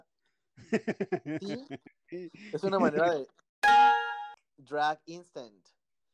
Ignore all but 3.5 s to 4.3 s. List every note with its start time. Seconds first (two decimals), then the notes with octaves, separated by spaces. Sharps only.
3.63 A#4 G#5